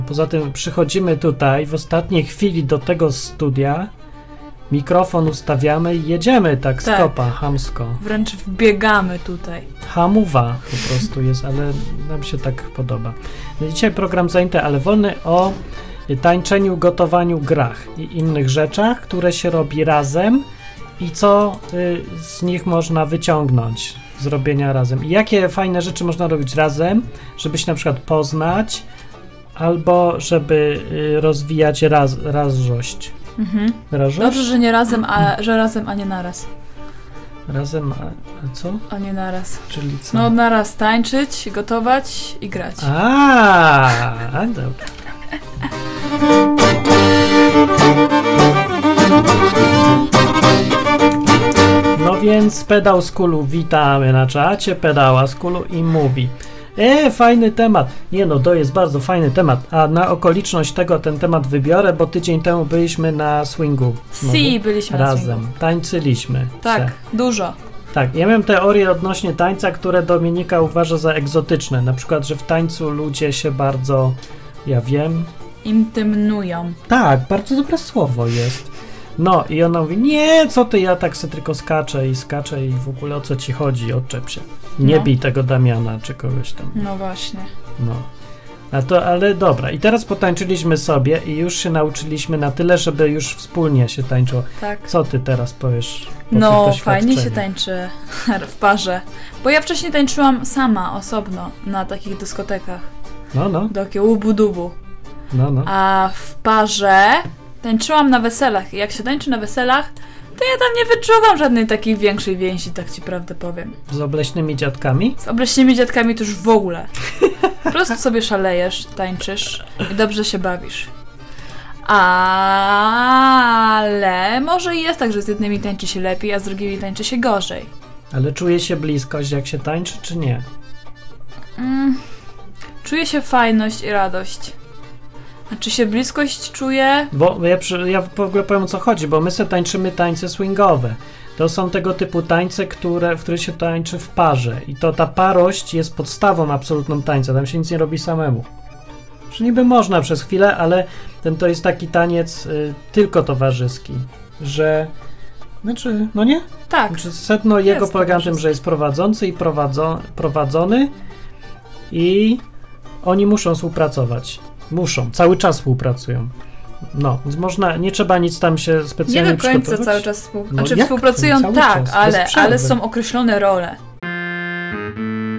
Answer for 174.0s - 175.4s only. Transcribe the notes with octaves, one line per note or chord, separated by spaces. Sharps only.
F3
G#2
A2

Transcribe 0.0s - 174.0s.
Poza tym przychodzimy tutaj w ostatniej chwili do tego studia, mikrofon ustawiamy i jedziemy tak Tak. kopa, hamsko. Wręcz wbiegamy tutaj. Hamuwa po prostu jest, ale nam się tak podoba. Dzisiaj program zajęty, ale wolny o tańczeniu, gotowaniu, grach i innych rzeczach, które się robi razem i co y, z nich można wyciągnąć z robienia razem. I jakie fajne rzeczy można robić razem, żeby się na przykład poznać albo żeby y, rozwijać raz, razżość. Mhm. Razżość? Dobrze, że nie razem, a że razem, a nie naraz. Razem, a, a co? A nie naraz. Czyli co? No naraz tańczyć, gotować i grać. A, dobra. No więc pedał z kulu witamy na czacie, pedała z kulu i mówi E, fajny temat. Nie no, to jest bardzo fajny temat. A na okoliczność tego ten temat wybiorę, bo tydzień temu byliśmy na swingu. znowu. Si, byliśmy na Razem. swingu. Tańczyliśmy. Tak, se. dużo. Tak, ja miałem teorię odnośnie tańca, które Dominika uważa za egzotyczne. Na przykład, że w tańcu ludzie się bardzo, ja wiem, Intymnują. tak, bardzo dobre słowo jest. No i ona mówi, nie, co ty, ja tak se tylko skaczę i skaczę i w ogóle o co ci chodzi, odczep się. Nie No. bij tego Damiana czy kogoś tam. No właśnie. No. A to, ale dobra. I teraz potańczyliśmy sobie i już się nauczyliśmy na tyle, żeby już wspólnie się tańczyło. Tak. Co ty teraz powiesz? po No, fajnie się tańczy w parze. Bo ja wcześniej tańczyłam sama, osobno, na takich dyskotekach. No, no, Do takiego ubu-dubu. no, no. A w parze tańczyłam na weselach. I jak się tańczy na weselach, to ja tam nie wyczuwam żadnej takiej większej więzi, tak ci prawdę powiem. Z obleśnymi dziadkami? Z obleśnymi dziadkami to już w ogóle. Po prostu sobie szalejesz, tańczysz i dobrze się bawisz. Ale może i jest tak, że z jednymi tańczy się lepiej, a z drugimi tańczy się gorzej. Ale czuje się bliskość, jak się tańczy, czy nie? Mm, czuję się fajność i radość. A czy się bliskość czuję? Bo ja, przy, ja w ogóle powiem o co chodzi, bo my sobie tańczymy tańce swingowe. To są tego typu tańce, które, w których się tańczy w parze. I to ta parość jest podstawą absolutną tańca. Tam się nic nie robi samemu. Że niby można przez chwilę, ale ten to jest taki taniec y, tylko towarzyski. Że. Znaczy, no nie? Tak. Znaczy sedno jego polega na tym, że jest prowadzący i prowadzo, prowadzony i oni muszą współpracować. Muszą, cały czas współpracują. No, więc można, nie trzeba nic tam się Nie specjalnie do końca cały czas współ... No znaczy współpracują, cały tak, czas, ale, ale są określone role.